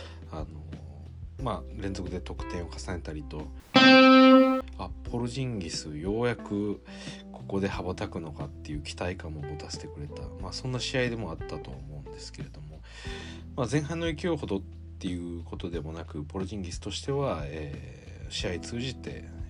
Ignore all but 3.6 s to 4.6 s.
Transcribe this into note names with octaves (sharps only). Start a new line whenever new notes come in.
C4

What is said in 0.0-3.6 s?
あのまあ、連続で得点を重ねたりと